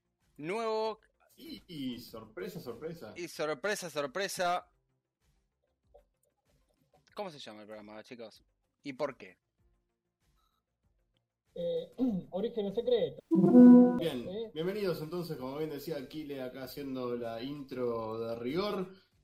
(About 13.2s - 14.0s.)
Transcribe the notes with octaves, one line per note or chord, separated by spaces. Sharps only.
E4
F#3
F3
F4
B3